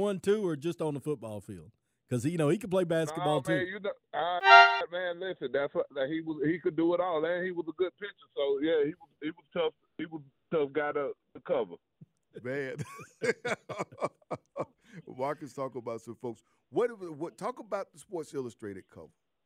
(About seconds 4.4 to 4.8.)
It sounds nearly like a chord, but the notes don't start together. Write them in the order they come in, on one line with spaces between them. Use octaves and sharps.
G4 A#5 F5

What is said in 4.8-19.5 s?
right, man. Listen, that's what that he was. He could do it all, and he was a good pitcher. So yeah, he was. He was tough. He was tough guy to, to cover. Man, Marcus, talk about some folks. What what talk about the Sports Illustrated cover?